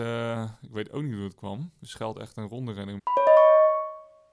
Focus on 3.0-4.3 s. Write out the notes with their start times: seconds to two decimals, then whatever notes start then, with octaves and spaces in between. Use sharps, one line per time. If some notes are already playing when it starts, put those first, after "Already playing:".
3.07 B5
3.17 C#5
3.27 D#5
3.37 C#6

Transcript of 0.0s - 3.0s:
eh, ik weet ook niet hoe het kwam. Dus geldt echt een ronde renning.